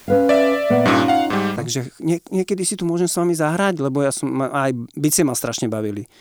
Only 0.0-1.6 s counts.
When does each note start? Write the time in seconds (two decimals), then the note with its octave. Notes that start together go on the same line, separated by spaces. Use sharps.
0.08 C#4 B4 F5
0.29 D5 E5
0.70 A#2 B3 F#5
0.86 G2 A#2 C#4 D#4 F4
1.08 F5 F#5
1.30 G#2 G3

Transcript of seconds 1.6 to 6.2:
takže nie, niekedy si tu môžem s vami zahrať, lebo ja som, aj bicie ma strašne bavili,